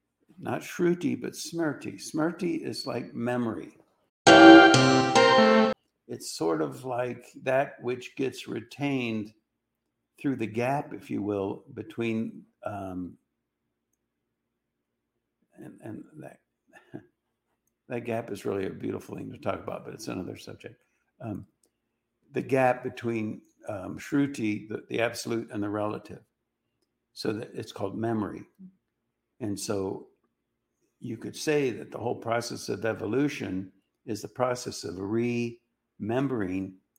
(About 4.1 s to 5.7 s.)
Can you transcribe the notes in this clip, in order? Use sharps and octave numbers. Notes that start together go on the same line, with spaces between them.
F#2 E3 G4 F5 G5
C3 G4
C4 A#4 C5
A3